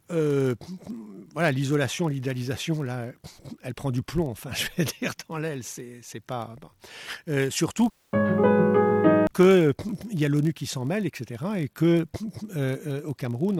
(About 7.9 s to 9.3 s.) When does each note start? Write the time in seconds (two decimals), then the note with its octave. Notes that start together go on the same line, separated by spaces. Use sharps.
8.13 G#2 C#5
8.29 F#3
8.38 G#4
8.43 G#2 B4
8.59 F#3
8.74 G#2 G#4
8.89 G#2
9.04 F#3 D#4